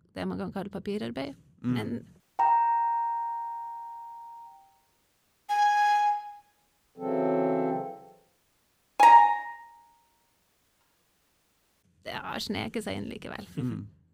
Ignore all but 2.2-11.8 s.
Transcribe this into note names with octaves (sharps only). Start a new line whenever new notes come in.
G5 A#5
G#5
C#3 E3 F#3 C4 A4
G#5 A#5